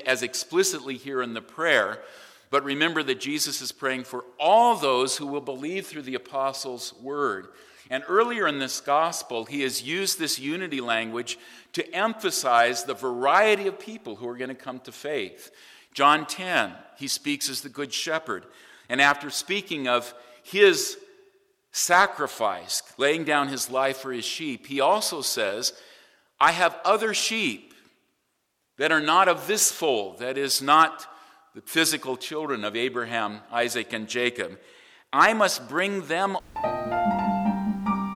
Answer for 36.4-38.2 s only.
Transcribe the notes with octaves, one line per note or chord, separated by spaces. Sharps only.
A5
A#2 D#5 G5
A#2
F5 A5
G3
A#5
F5 A5
G3
G3 G5 A#5
G3
G3 A#5 D6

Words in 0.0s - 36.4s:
as explicitly here in the prayer, but remember that Jesus is praying for all those who will believe through the apostles' word. And earlier in this gospel, he has used this unity language to emphasize the variety of people who are going to come to faith. John 10, he speaks as the good shepherd. And after speaking of his sacrifice, laying down his life for his sheep, he also says, I have other sheep that are not of this fold, that is not the physical children of Abraham, Isaac, and Jacob. I must bring them